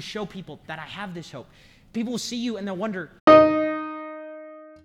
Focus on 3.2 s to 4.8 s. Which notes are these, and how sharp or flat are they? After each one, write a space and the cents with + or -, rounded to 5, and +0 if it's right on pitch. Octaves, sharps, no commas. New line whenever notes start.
D#4 -10 D#5 +0